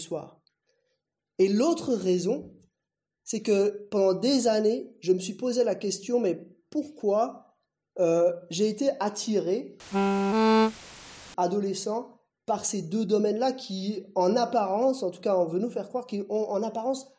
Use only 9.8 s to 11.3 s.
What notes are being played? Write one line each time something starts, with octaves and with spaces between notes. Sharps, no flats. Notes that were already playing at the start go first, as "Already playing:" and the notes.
G3
A3